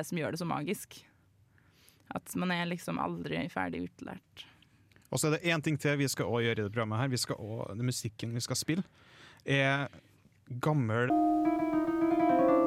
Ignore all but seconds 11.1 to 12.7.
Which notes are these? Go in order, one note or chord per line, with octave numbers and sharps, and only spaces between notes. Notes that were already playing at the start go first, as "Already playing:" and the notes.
Already playing: D#4 F4
E4
E4
D#4
D#4
E4
F4
E4
C4
C#4
D4